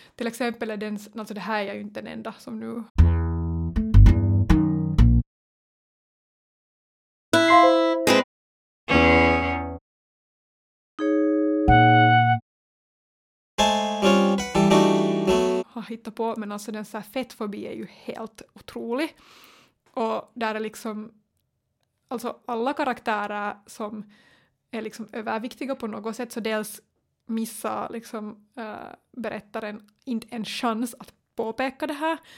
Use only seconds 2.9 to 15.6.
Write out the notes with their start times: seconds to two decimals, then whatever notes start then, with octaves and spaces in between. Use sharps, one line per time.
2.98 E2
3.76 A3
3.94 G1
4.06 E2 G2
4.50 F#2 D#3
4.98 A#1
7.33 E4 F#6
7.48 F5 C6 C7
7.63 C5
8.07 G#3 C4 B4
8.88 E2 C#4
10.99 D#4 G#4 C#5
11.68 A#2 F#5
13.59 G#3 A3 C5 G#5 A5
14.02 G3 C4 C#4 F4 C#5
14.38 B4 F#5
14.55 E3 G3 A4
14.70 E3 G3 A3 D4 D#4 F#4
15.28 F#3 A3 B3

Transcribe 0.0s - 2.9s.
Till exempel är den, alltså det här är jag ju inte den enda som nu